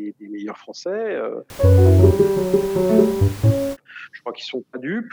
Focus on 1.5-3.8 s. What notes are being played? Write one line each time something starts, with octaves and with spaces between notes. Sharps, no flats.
C#5
F#2 B4
F#4
E4
F#3
G3
G3
F#3
G3
F#3
A3
G3
G2
A2 C#4